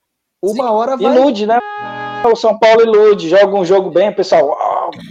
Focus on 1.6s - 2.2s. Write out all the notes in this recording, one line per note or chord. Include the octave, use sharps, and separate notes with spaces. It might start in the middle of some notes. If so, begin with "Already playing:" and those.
Already playing: G#4
B2 G#3 D4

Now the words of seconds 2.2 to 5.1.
O São Paulo ilude, joga um jogo bem, o pessoal. Ah,